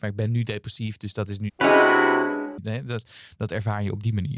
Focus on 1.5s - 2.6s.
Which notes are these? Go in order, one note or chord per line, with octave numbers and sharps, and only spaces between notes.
C3 G#3 C#4 D4 E4 F#4 B4